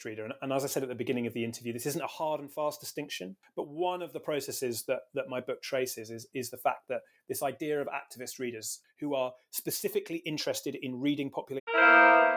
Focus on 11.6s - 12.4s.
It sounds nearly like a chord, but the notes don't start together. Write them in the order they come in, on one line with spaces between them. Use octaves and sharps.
A#4 E4 C5 A#3 B3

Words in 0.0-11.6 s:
reader. And, and, as I said at the beginning of the interview, this isn't a hard and fast distinction, but one of the processes that, that my book traces is, is the fact that this idea of activist readers who are specifically interested in reading popular